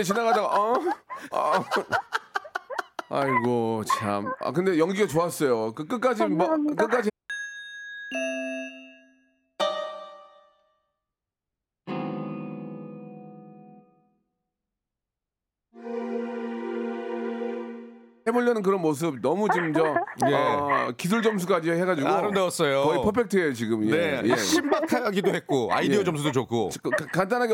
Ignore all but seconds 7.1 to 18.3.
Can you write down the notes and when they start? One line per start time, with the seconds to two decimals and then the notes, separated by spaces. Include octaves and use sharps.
7.30 G#6
8.12 C4 E5 E7 F7
9.60 D5 D#5 G5
11.87 D#3 E3 F#3 G#3 B3 C4
15.71 A#3 F4 G4 A#4 B4